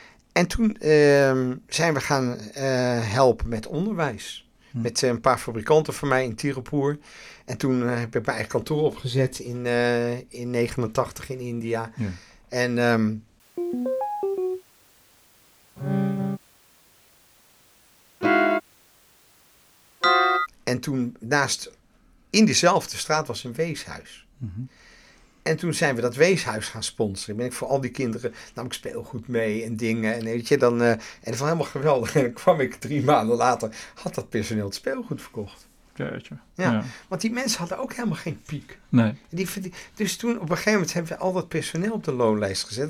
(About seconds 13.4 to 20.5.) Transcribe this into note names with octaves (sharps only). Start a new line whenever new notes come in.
F4
B3
C5
G#5
G4
F#4
C#3 G3
G#3 D#4 E4 F#4 F5
F4 F#4 C5 D#6 F6 B6